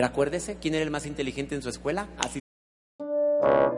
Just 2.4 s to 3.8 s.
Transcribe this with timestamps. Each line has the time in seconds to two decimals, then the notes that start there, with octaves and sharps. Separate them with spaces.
3.00 D4
3.42 C#2 B2 E3 F4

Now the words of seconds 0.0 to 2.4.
acuérdese, ¿quién era el más inteligente en su escuela? Así